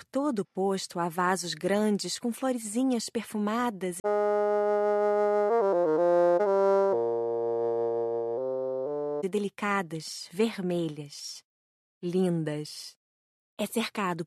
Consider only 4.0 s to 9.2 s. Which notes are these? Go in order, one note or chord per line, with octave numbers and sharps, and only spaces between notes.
G#3
A#3
G3
F3
D#3
F3
G#3
G3
A#2
C3
D3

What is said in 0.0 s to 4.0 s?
todo o posto há vasos grandes com florezinhas perfumadas